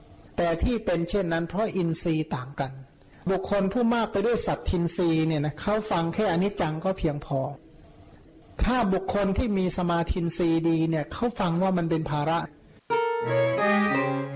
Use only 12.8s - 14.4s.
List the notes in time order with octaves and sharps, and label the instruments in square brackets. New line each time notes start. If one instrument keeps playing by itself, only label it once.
[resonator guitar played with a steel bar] A4 A#4
[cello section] B2 E4 C#5
[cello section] G#3 G4 D#5 [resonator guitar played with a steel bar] G#4
[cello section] C#3 [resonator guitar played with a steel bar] G4 C5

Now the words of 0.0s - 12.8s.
แต่ที่เป็นเช่นนั้นเพราะอินทรีย์ต่างกันบุคคลผู้มากไปด้วยสัตทินทรีย์เนี่ยนะเขาฟังแค่อนิจจังก็เพียงพอถ้าบุคคลที่มีสมาธินทรีย์ดีเนี่ยเขาฟังว่ามันเป็นภาระ